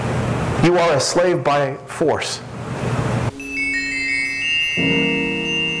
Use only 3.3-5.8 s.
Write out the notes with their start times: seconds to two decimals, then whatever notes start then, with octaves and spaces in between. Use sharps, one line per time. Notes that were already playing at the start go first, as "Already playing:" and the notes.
Already playing: C#3 G#4
3.40 E7
3.57 C#7
3.74 A#6
3.92 C7
4.08 C#7
4.25 E7
4.42 F7
4.60 E7
4.77 E2 E3 G3 A#3 C#4
5.45 F7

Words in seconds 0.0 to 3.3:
you are a slave by force.